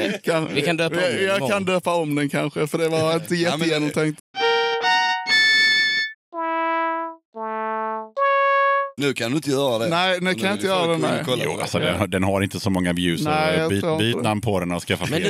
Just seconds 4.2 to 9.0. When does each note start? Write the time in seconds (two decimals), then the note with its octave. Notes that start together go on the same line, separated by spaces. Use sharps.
4.36 A#4 G5
4.82 F#5 A#5
5.27 A6 C#7
6.34 E4
7.36 A3
8.18 C#5